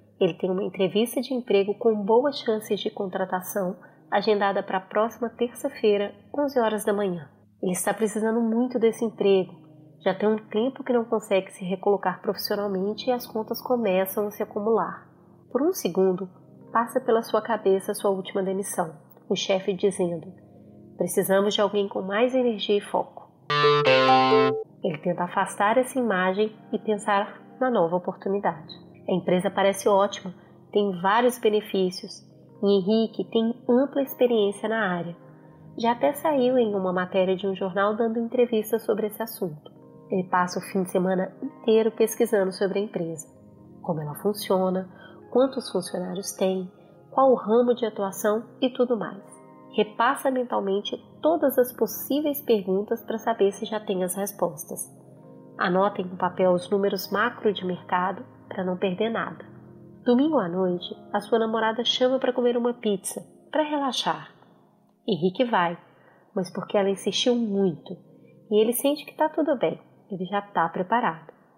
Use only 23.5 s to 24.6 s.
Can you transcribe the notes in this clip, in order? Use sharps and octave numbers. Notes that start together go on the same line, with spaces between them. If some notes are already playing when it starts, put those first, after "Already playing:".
Already playing: D3
A4
C3 C5
G5
A4